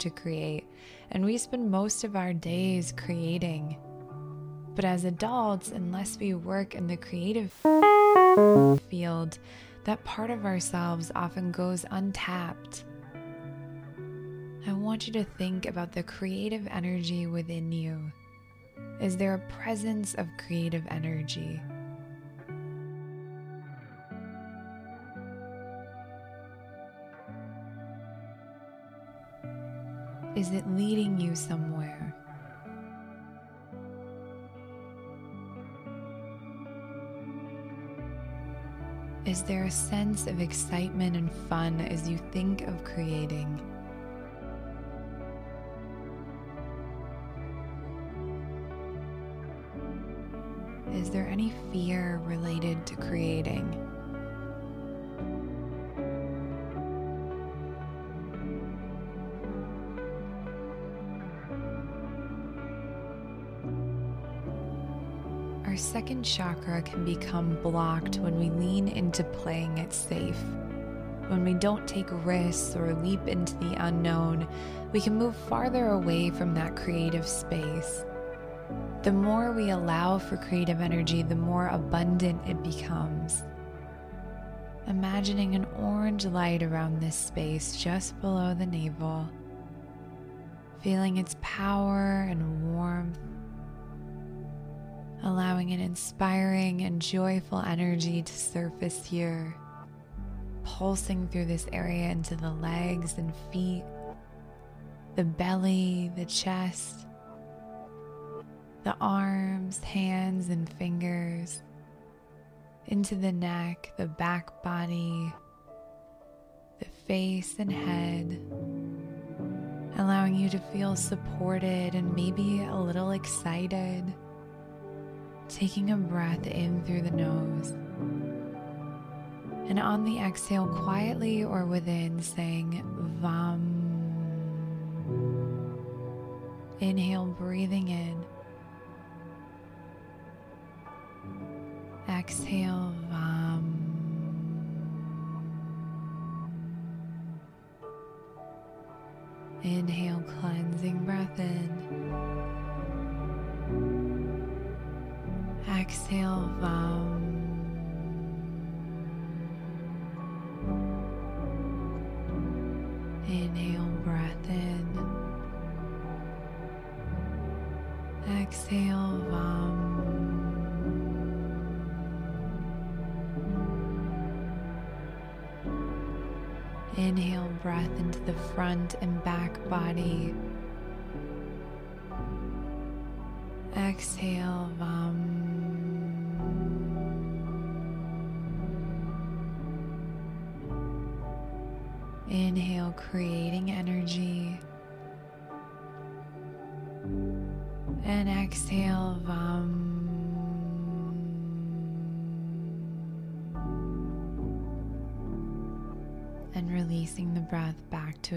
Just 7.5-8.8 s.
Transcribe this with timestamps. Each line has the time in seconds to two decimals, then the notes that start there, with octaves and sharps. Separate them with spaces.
7.65 D#4
7.82 G#4
8.16 F#4
8.37 G#3
8.55 C#3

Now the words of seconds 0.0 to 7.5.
to create, and we spend most of our days creating. But as adults, unless we work in the creative